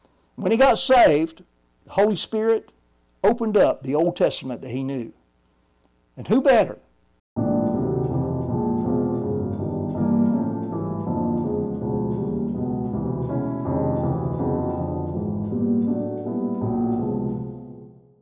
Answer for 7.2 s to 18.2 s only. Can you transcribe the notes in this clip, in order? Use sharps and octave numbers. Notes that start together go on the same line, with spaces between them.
A#1 G#2 E3 A3 D4
D2 C3 D#3 F#3 A3
F2 C3 E3
A#1 A#2 F3 G#3
E2 B2 G#3 C4 F4
G#1 F#2 C#3
G1 G2 D#3
G2 E3 G3 A#3
A2 F3 A3 C#4
G#1 G#2 E3 G3
F2 D3 F3 A#3 D#4
E2 C#3 F3 G#3
E1 D2 C#3 F3 G#3
D#2 C#3 E3 G3
C#2 B2 F#3 B3
E1 D2 C3 E3
B2 G#3 C#4 E4
F2 C3 D#3 G#3 C#4
D2 C3 E3
F2 C#3 F#3 B3 E4
F2 D3 F3
G#1 G#2 E3
A#2 G3 B3
A2 F#3 A3 D4
A#2 G3 B3 E4
A#1 A#2 F#3 A3
C#2 C3 F3 G#3 B3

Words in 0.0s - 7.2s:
When he got saved, the Holy Spirit opened up the Old Testament that he knew. And who better